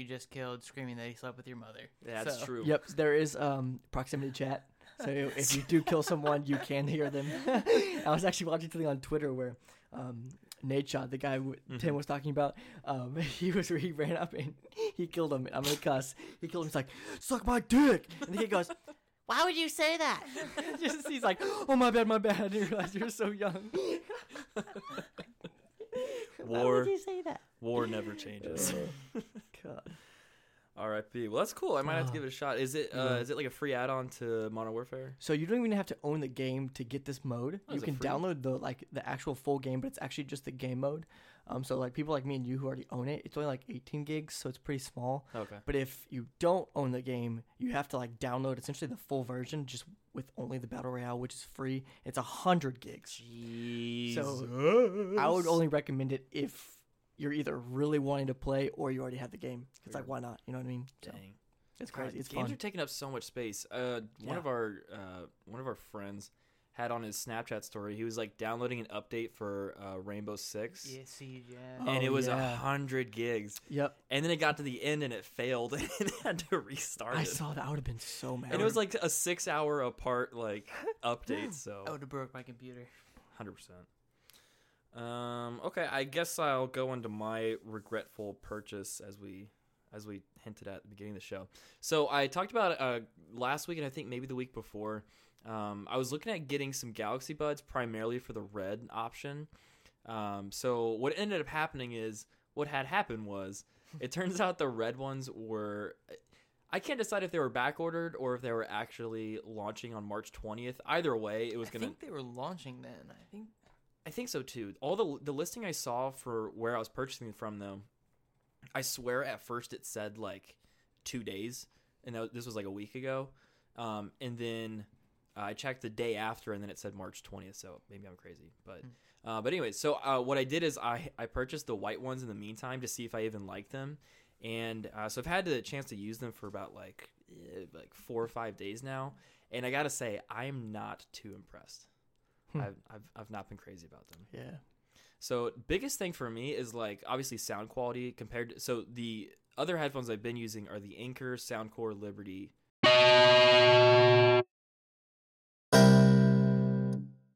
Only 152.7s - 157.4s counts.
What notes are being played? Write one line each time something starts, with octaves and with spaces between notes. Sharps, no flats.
F#4 D#5
C3 G3 E4 A#4 G5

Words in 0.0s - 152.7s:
just killed, screaming that he slept with your mother. Yeah, that's So- true. Yep, there is um, proximity chat. So if you do kill someone, you can hear them. I was actually watching something on Twitter where um, Nate Shot, the guy Mm-hmm. Tim was talking about, um, he was he ran up and he killed him. I'm gonna cuss. He killed him. He's like, "Suck my dick," and the kid goes, Why would you say that? just, he's like, "Oh my bad, my bad." I didn't realize you were so young. Why War, would you say that? war never changes. God. R.I.P. Well, that's cool. I might have to give it a shot. Is it? Uh, is it like a free add-on to Modern Warfare? So you don't even have to own the game to get this mode. Oh, you can download the like the actual full game, but it's actually just the game mode. Um, so like people like me and you who already own it, it's only like 18 gigs, so it's pretty small. Okay. But if you don't own the game, you have to like download essentially the full version, just with only the battle royale, which is free. It's a hundred gigs. Jesus. I would only recommend it if you're either really wanting to play or you already have the game. It's like why not? You know what I mean? So, Dang. it's crazy. God, It's games fun. are taking up so much space. Uh, one Yeah. of our uh, one of our friends had on his Snapchat story. He was like downloading an update for uh, Rainbow Six, Yeah, Siege, yeah. Oh, and it was a yeah. hundred gigs. Yep. And then it got to the end and it failed and it had to restart I it. saw that. I would have been so mad. and it was like a six hour apart like update. So I would have broke my computer. hundred percent. Um. Okay. I guess I'll go into my regretful purchase as we as we hinted at at the beginning of the show. So I talked about uh last week and I think maybe the week before. Um, I was looking at getting some Galaxy Buds primarily for the red option. Um, so what ended up happening is what had happened was it turns out the red ones were I can't decide if they were back ordered or if they were actually launching on March 20th. Either way, it was going to I think they were launching then. I think I think so too. All the the listing I saw for where I was purchasing from though, I swear at first it said like two days, and that, this was like a week ago. Um, and then uh, I checked the day after, and then it said March twentieth. So maybe I'm crazy, but uh, but anyway. So uh, what I did is I I purchased the white ones in the meantime to see if I even like them, and uh, so I've had the chance to use them for about like eh, like four or five days now, and I gotta say I am not too impressed. I've, I've I've not been crazy about them. yeah. So biggest thing for me is like obviously sound quality compared to so the other headphones I've been using are the Anker Soundcore Liberty